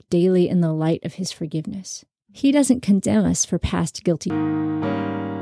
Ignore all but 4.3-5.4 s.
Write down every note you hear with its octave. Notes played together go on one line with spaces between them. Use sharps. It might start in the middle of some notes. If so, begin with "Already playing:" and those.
Already playing: G#2 D#3 A#3
G#2 G3 A#3 C#4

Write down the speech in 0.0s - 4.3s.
daily in the light of His forgiveness. He doesn't condemn us for past guilty